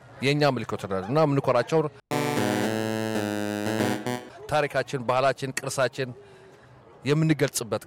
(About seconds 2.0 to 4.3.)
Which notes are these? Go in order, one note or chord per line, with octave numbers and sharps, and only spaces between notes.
B2 D3
G#2 B2
A2
G#2
A2
G#2 B2
B2